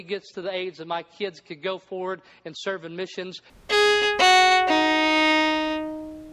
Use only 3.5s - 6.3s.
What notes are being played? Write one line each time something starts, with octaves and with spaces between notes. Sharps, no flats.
G#4
F#4
D#4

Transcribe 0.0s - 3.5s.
it gets to the age that my kids could go forward and serve in missions,